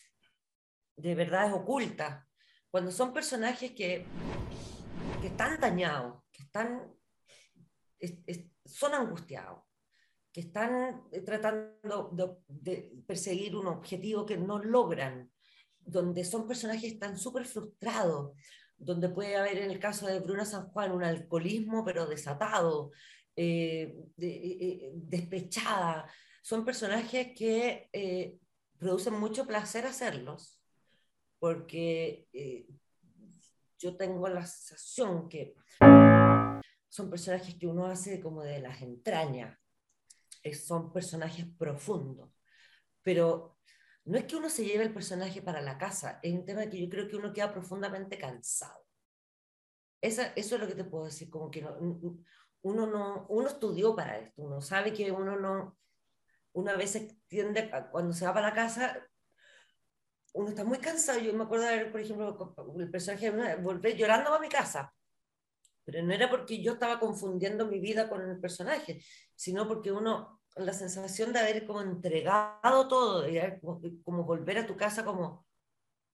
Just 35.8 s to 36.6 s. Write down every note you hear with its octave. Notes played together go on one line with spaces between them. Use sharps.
A1 C#4